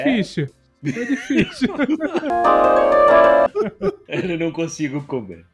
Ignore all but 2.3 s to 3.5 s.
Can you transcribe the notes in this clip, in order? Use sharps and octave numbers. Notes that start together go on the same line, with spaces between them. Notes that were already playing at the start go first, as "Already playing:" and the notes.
Already playing: A#3 F4 G#5
G#3 C4 D#4 D5
C5
C#5
D5
A#3 C#4 E4 D5
C5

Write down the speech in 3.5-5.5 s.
Eu não consigo comer.